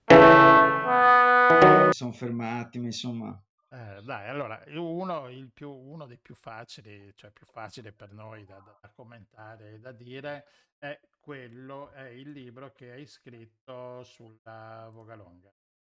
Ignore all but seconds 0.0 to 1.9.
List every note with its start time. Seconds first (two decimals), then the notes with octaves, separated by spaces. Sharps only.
0.10 C#3 E3 A3
0.86 B3
1.50 E3
1.62 D#3 F#3